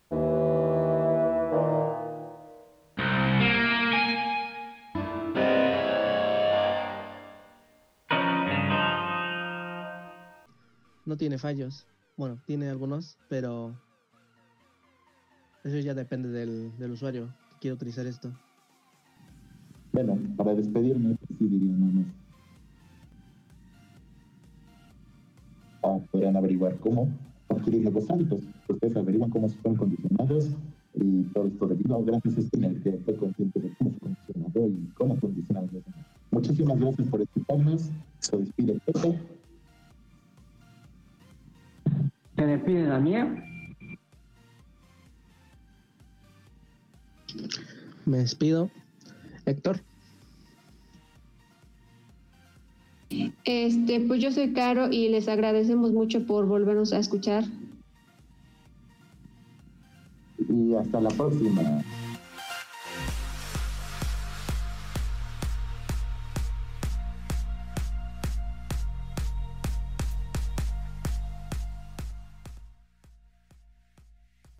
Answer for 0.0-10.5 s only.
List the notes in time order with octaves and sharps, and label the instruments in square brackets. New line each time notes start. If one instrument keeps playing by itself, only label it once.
[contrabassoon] D#2 [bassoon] E3
[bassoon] A#2 [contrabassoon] D#3
[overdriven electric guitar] C2
A#3
G#5
[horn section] A#2 A3 [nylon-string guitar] D4 E4
[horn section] B3 A#4 [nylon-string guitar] C4 G4 D5 [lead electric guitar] C5 D#5
[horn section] E3 G3 C#5 [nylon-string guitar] E5
[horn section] G2 A#3
[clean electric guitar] F3 A#3 C#4 D#4 A#4 B4
G2 C#3
F3 D#4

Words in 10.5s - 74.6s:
No tiene fallos. Bueno, tiene algunos, pero eso ya depende del, del usuario que quiere utilizar esto. Bueno, para despedirme, pues sí diría nada más. Ah, podrán averiguar cómo adquirir los hábitos. Ustedes averiguan cómo se fueron condicionados y todo esto debido gracias a este que fue consciente de cómo fue condicionado y cómo condicionado Muchísimas gracias por escucharnos. Se despide Pepe. Se despide Daniel. Me despido. Héctor. Este, pues yo soy Caro y les agradecemos mucho por volvernos a escuchar. Y hasta la próxima.